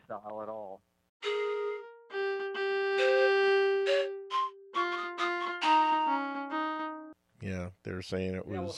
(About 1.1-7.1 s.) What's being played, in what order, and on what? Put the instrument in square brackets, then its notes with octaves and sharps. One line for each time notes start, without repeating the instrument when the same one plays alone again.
[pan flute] G#4 [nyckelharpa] A#4
[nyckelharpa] G4
G4
[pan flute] C5
C#5
C6
[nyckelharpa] F4 [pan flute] C#6
[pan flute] C#6
D#6
[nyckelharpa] F4 [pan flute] D#6
[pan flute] C#6
[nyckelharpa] D#4 [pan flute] A#5
[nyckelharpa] C#4
D#4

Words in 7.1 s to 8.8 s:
Yeah, they're saying it Yeah, well, was.